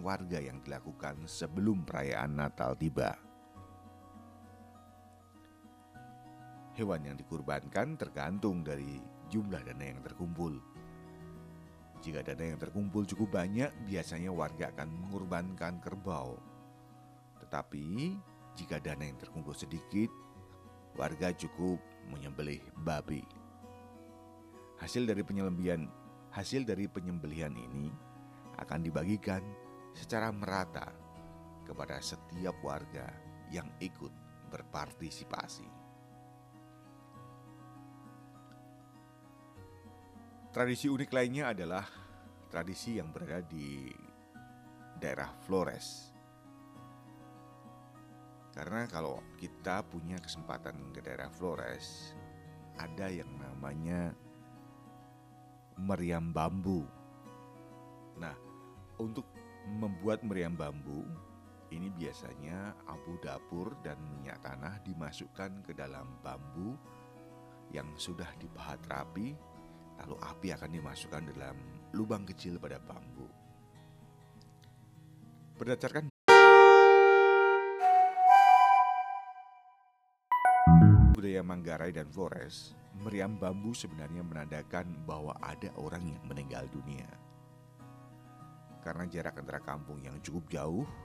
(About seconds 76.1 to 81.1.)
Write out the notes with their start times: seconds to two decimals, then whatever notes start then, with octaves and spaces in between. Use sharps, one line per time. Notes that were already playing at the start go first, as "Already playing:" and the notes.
76.28 G4 A#4
77.81 F#5
78.28 G5 B5
80.32 B5
80.45 F#5
80.67 E2
80.81 G#2
80.96 C2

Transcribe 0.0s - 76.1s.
warga yang dilakukan sebelum perayaan Natal tiba. Hewan yang dikurbankan tergantung dari jumlah dana yang terkumpul. Jika dana yang terkumpul cukup banyak, biasanya warga akan mengorbankan kerbau. Tetapi, jika dana yang terkumpul sedikit, warga cukup menyembelih babi. Hasil dari penyembelihan hasil dari penyembelihan ini akan dibagikan secara merata kepada setiap warga yang ikut berpartisipasi. Tradisi unik lainnya adalah tradisi yang berada di daerah Flores. Karena kalau kita punya kesempatan ke daerah Flores, ada yang namanya meriam bambu. Nah, untuk membuat meriam bambu, ini biasanya abu dapur dan minyak tanah dimasukkan ke dalam bambu yang sudah dipahat rapi, lalu api akan dimasukkan dalam lubang kecil pada bambu. Berdasarkan